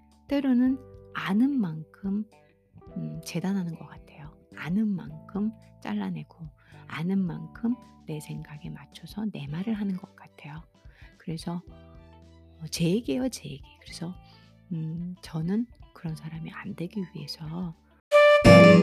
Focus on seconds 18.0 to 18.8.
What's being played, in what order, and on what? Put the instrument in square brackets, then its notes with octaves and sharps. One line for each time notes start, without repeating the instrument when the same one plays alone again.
[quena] D5
[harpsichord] C2 E3 A#3 [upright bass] G#2 F3 [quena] D5
[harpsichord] E2 G2